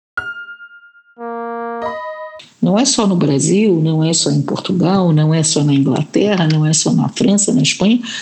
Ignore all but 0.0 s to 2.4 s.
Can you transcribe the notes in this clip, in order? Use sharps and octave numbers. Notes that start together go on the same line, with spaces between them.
F6
A#3
D#5 B5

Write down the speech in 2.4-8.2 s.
Não é só no Brasil, não é só em Portugal, não é só na Inglaterra, não é só na França, na Espanha.